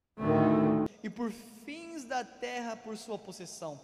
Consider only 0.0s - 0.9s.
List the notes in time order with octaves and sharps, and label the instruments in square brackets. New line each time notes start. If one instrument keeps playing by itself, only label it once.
[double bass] D2 A2 [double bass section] D3 D#3 A3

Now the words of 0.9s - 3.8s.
e por fins da terra por sua possessão.